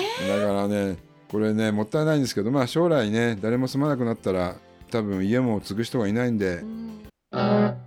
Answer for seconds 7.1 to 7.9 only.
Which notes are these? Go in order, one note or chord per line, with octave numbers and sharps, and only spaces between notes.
B1 B2 G3 G#3